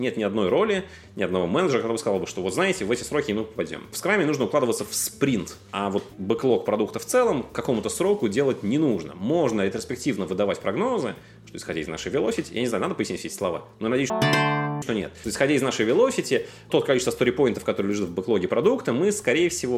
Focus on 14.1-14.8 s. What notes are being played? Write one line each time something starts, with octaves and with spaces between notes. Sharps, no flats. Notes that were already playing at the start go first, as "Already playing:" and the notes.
Already playing: F#3 A3
D3 D5
C5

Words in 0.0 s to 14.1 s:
Нет ни одной роли, ни одного менеджера, который бы сказал бы, что вот знаете, в эти сроки мы попадем. В скраме нужно укладываться в спринт, а вот бэклог продукта в целом к какому-то сроку делать не нужно. Можно ретроспективно выдавать прогнозы, что исходя из нашей velocity, я не знаю, надо пояснить все эти слова, но надеюсь,